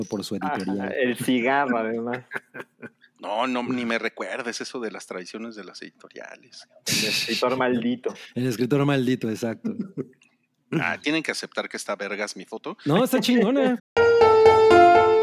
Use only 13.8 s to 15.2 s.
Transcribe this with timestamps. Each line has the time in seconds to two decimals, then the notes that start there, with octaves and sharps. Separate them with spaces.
13.97 A#4
14.21 A4
14.46 A4
14.71 F4
14.95 A4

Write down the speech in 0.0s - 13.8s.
por su Ajá, editorial. el cigarro, además. No, no, ni me recuerdes eso de las tradiciones de las editoriales. El escritor maldito. El escritor maldito, exacto. Ah, tienen que aceptar que está vergas mi foto. No, está chingona.